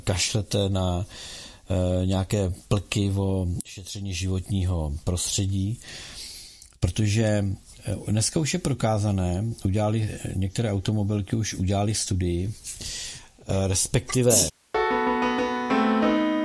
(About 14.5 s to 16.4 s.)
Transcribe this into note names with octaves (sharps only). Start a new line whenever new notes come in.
F#4 A4
B3
B3
B3
B3
A3 C4
B3 D#4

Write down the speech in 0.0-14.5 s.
kašlete na nějaké plky o šetření životního prostředí, protože dneska už je prokázané, udělali, některé automobilky už udělali studii, respektive